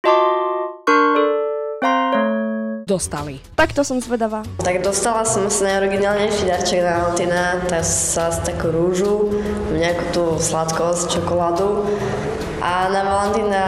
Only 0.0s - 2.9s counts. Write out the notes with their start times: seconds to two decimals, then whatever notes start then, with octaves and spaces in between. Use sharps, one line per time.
0.04 F4 F#4 D#5 A5 C6 D6
0.87 D4 A#4 C6 C#6 F#6
1.15 A4 D5
1.82 C4 C5 F5 A#5 C6
2.13 A3 C#5